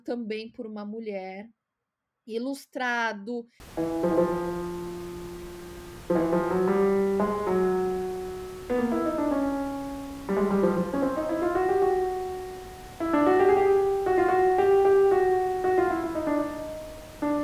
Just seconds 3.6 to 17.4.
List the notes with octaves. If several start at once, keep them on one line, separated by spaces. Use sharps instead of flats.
E3
F3
E3
F3
F3
E3
F3
F#3
G3
G#3
F#3
B3
A#3
E4
D#4
D4
C#4
G3
G#3
G3
F3
F3
C#4
C4
D#4
E4
F4
F#4
G4
F#4
E4
D4
F#4
G4
G#4
G4
F#4
F4
F#4
G4
G4
F#4
F#4
F4
E4
E4
D#4
D4
D#4
D4